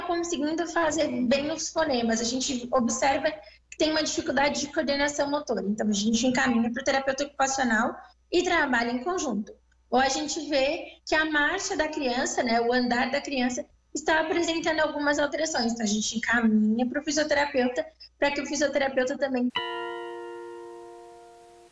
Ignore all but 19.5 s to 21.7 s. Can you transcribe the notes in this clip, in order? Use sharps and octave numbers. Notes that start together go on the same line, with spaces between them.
F4 A#4 B5